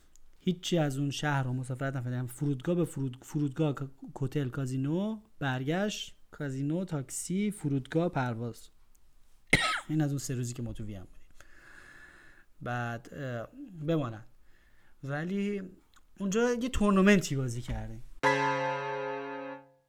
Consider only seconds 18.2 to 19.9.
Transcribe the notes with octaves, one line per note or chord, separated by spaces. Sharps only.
C#3 C5 A5 B5 G#6 B6